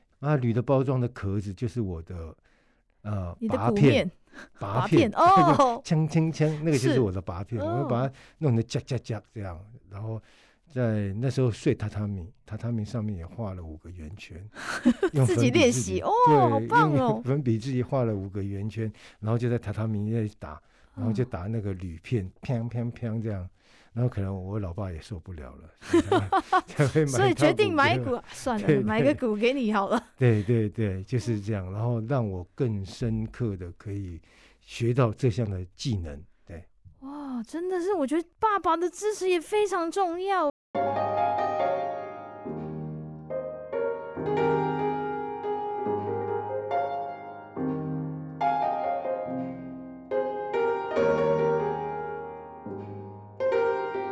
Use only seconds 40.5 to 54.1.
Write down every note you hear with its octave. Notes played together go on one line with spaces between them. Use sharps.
G#2 G3 C#5 F5
G#5
D#5 G5
F5 G#5
D#5 G5
C#5 F5
D#2 D#3 G3
C5 D#5
A#4 C#5
F2 C3 D#3 G3
G#4
G4 A#4
G#4
G#4
G4
G#2 G3 G#4
G4 A#4
A#4
G#4
G#4 C5
C#5 F5
F2 D#3 G3
F5 G#5
D#5 G5
C#5 F5
C5 D#5
C2 C3 F3
G#4 C5
G4 A#4
D#5
D#2 D#3 G3 A#4 C#5
A#4 C#5
G4 A#4
G#4
G#2 G3
C5
G4 A#4
G4